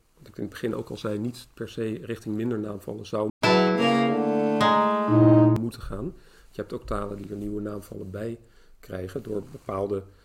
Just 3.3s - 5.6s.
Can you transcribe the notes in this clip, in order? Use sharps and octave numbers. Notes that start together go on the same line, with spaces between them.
F#3 E4 G#4 B4 E5 A5
C#3 A#3 A#4
D3 A3
G#3 C#5 A#5
A#2 D#4 E4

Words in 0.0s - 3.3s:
wat ik in het begin ook al zei, niet per se richting minder naamvallen zou